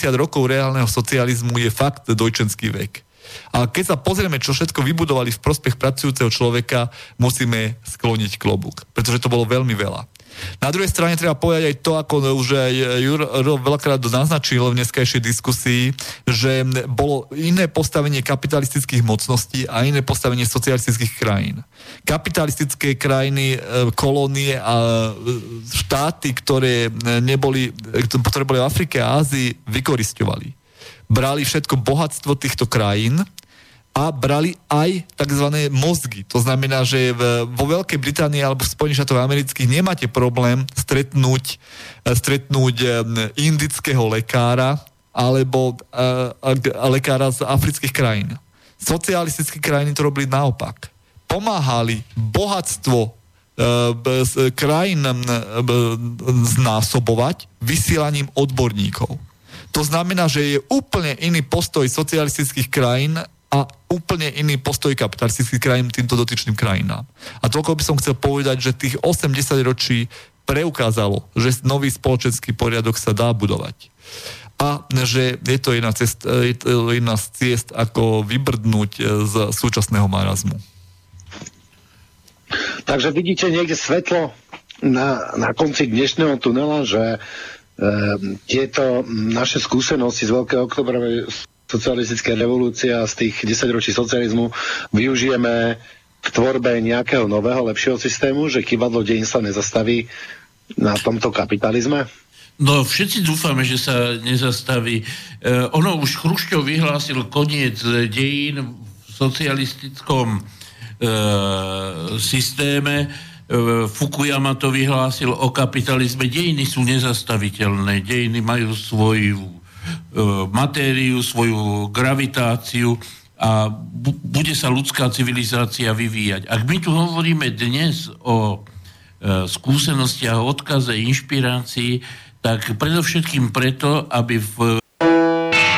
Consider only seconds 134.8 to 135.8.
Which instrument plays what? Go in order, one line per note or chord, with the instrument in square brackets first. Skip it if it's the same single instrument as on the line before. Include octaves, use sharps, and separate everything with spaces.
[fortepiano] E3
[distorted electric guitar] A4 D#5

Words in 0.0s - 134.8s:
rokov reálneho socializmu je fakt dojčenský vek. A keď sa pozrieme, čo všetko vybudovali v prospech pracujúceho človeka, musíme skloniť klobúk, pretože to bolo veľmi veľa. Na druhej strane treba povedať aj to, ako už Juro veľakrát naznačil v dneskajšej diskusii, že bolo iné postavenie kapitalistických mocností a iné postavenie socialistických krajín. Kapitalistické krajiny, e, kolónie a e, štáty, ktoré neboli, ktoré boli v Afrike a Ázii, vykoristovali. Brali všetko bohatstvo týchto krajín a brali aj tzv. mozgy. To znamená, že vo Veľkej Británii alebo v Spojených štátoch amerických nemáte problém stretnúť, eh, stretnúť eh, indického lekára alebo eh, lekára z afrických krajín. Socialistické krajiny to robili naopak. Pomáhali bohatstvo krajín znásobovať vysielaním odborníkov. To znamená, že je úplne iný postoj socialistických krajín a úplne iný postoj kapitalistických krajín týmto dotyčným krajinám. A toľko by som chcel povedať, že tých 80 ročí preukázalo, že nový spoločenský poriadok sa dá budovať. A že je to jedna, cest, jedna z ciest, ako vybrdnúť z súčasného marazmu. Takže vidíte niekde svetlo na, na konci dnešného tunela, že e, tieto naše skúsenosti z Veľkého oktobrovej socialistická revolúcia z tých 10 ročí socializmu využijeme v tvorbe nejakého nového, lepšieho systému, že kývadlo dejín sa nezastaví na tomto kapitalizme? No, všetci dúfame, že sa nezastaví. E, ono už Chrušťov vyhlásil koniec dejín v socialistickom e, systéme. E, Fukuyama to vyhlásil o kapitalizme. Dejiny sú nezastaviteľné. Dejiny majú svoju matériu, svoju gravitáciu a bu- bude sa ľudská civilizácia vyvíjať. Ak my tu hovoríme dnes o e, skúsenostiach, odkaze, inšpirácii, tak predovšetkým preto, aby v